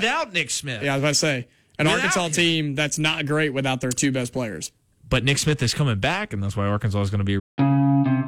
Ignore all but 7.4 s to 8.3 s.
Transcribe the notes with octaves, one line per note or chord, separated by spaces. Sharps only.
C#3
C3